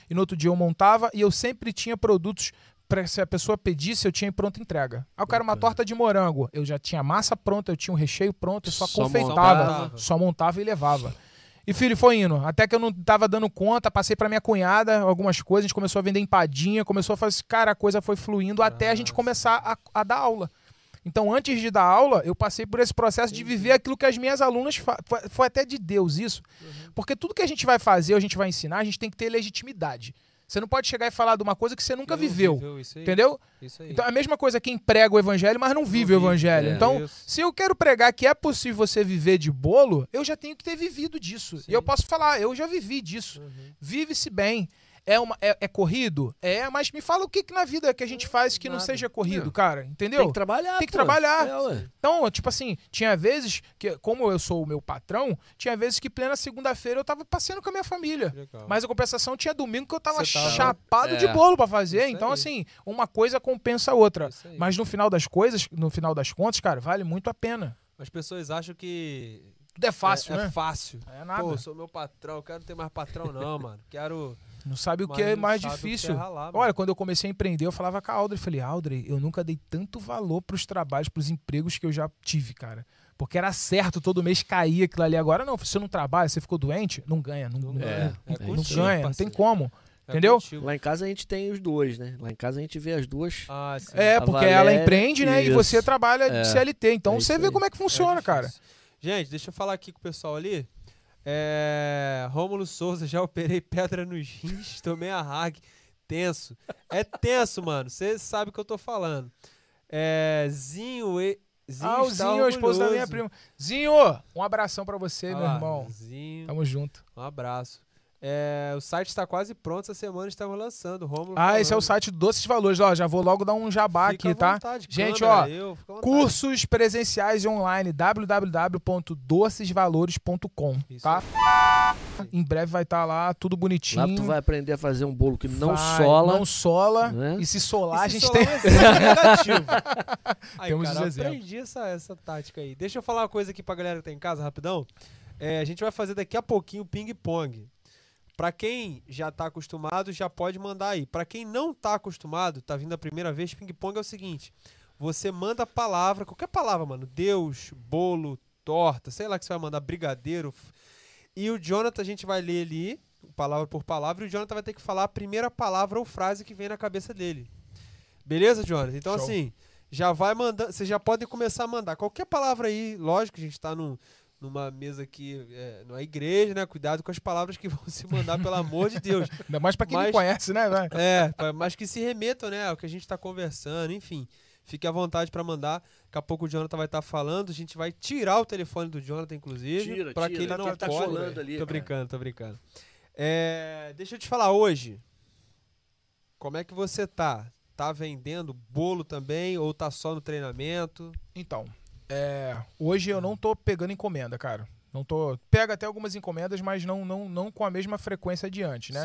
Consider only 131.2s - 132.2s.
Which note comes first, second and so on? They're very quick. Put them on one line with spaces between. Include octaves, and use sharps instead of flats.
A5 B5 D6 F#5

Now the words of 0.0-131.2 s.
e no outro dia eu montava, e eu sempre tinha produtos para se a pessoa pedisse, eu tinha em pronta entrega. Ah, eu quero uma torta de morango. Eu já tinha massa pronta, eu tinha um recheio pronto, eu só, Só confeitava, montava. só montava e levava. E filho, foi indo. Até que eu não tava dando conta, passei pra minha cunhada algumas coisas, a gente começou a vender empadinha, começou a fazer. Cara, a coisa foi fluindo até a gente Nossa. começar a, a dar aula. Então, antes de dar aula, eu passei por esse processo de viver aquilo que as minhas alunas. Fa... Foi, até de Deus isso. Porque tudo que a gente vai fazer, a gente vai ensinar, a gente tem que ter legitimidade. Você não pode chegar e falar de uma coisa que você nunca Não viveu. isso aí, Entendeu? Isso aí. Então, a mesma coisa quem prega o evangelho, mas não vive o vive, evangelho. é. Então, Isso. se eu quero pregar que é possível você viver de bolo, eu já tenho que ter vivido disso. Sim. E eu posso falar, eu já vivi disso. Uhum. Vive-se bem. É, uma, é, é corrido? É, mas me fala o que, que na vida que a gente faz que não Nada. seja corrido, É. cara. Entendeu? Tem que trabalhar, Tem que pô. trabalhar. É. Então, tipo assim, tinha vezes que, como eu sou o meu patrão, tinha vezes que plena segunda-feira eu tava passeando com a minha família. Legal. Mas a compensação tinha domingo que eu tava, tava- chapado É. de bolo pra fazer. Isso então, aí. assim, uma coisa compensa a outra. Mas no final das coisas, no final das contas, cara, vale muito a pena. As pessoas acham que Tudo é fácil, é, né? é fácil. É nada. Pô, sou meu patrão, quero ter mais patrão não, mano. Quero Não sabe o que é não mais é difícil. ralar, mano. Olha, quando eu comecei a empreender, eu falava com a Audrey, falei, Audrey, eu nunca dei tanto valor pros trabalhos, pros empregos que eu já tive, cara. Porque era certo, todo mês caía aquilo ali. Agora não, se você não trabalha, você ficou doente, não ganha, não, Não não- ganha. É não contigo, ganha, não tem como. É Entendeu? Lá em casa a gente tem os dois, né? Lá em casa a gente vê as duas. Ah, sim. É, A porque ela Valéria, empreende, né? E isso. você trabalha É, de CLT. Então é você vê aí. como é que funciona, É cara. Gente, deixa eu falar aqui com o pessoal ali. É... Rômulo Souza, já operei pedra nos rins, tomei a rag. Tenso. É tenso, mano. Você sabe o que eu tô falando. É... Zinho, e... Zinho ah, o Zinho, a esposa da minha prima. Zinho, um abração pra você, Ah meu irmão. Zinho, Tamo junto. um abraço. É, o site está quase pronto, essa semana estamos lançando. Rômulo Ah, esse é o falando. site do Doces Valores. Ó, já vou logo dar um jabá Fica aqui, à tá? Gente, ó, eu. Cursos presenciais e online, www.docesvalores.com, tá?